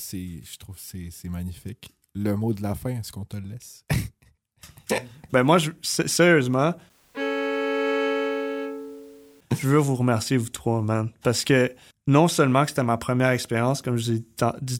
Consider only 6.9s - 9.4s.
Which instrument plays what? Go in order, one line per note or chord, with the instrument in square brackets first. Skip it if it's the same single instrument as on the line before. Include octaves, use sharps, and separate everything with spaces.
[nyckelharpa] C#4 A4